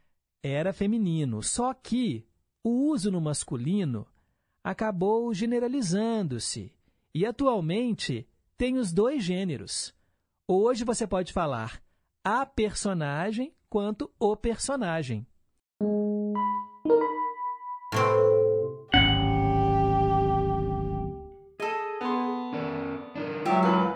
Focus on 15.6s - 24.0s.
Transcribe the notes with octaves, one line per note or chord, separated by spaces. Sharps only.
G#3
B5
D#4 A#4
B5
A2 C3 C4
D1 G#1 C#4 G4 F#5
G#4 A4 D#5
B3 C6
C#4 A#4 D5
D4 D#4 A#4
F#3 G#3 F4 G4 E5
F#2 E3 B4 F5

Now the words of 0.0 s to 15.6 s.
era feminino, só que o uso no masculino acabou generalizando-se e atualmente tem os dois gêneros. Hoje você pode falar a personagem quanto o personagem.